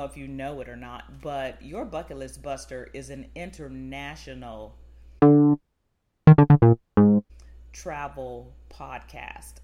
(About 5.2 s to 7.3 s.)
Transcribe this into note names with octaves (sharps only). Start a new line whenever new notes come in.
D3
D#3
D3
D3
A#2
G#2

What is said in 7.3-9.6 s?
travel podcast.